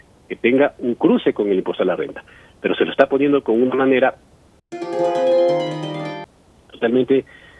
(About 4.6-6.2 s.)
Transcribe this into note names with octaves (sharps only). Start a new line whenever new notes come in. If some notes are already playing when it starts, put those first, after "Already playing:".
F4
F3 G4
G#4
F3
B4
C4 B4
F4 G#5
C6
D#3 C6
B5
D#3 D#5
G3 D#5
F5
D4
G5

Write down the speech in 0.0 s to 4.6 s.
que tenga un cruce con el impuesto a la renta. Pero se lo está poniendo con una manera